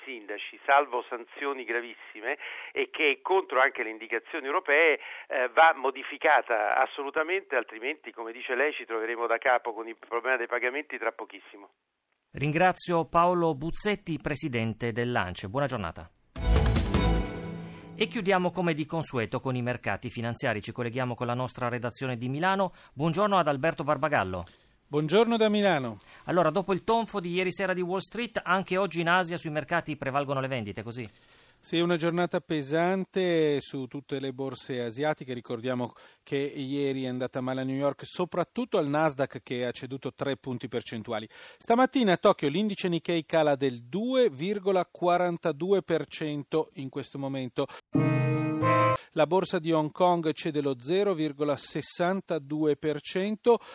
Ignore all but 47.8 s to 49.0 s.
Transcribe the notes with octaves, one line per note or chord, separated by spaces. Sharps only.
C3 D#3 A3 D#4
A#2 E3 D#4 E4 C5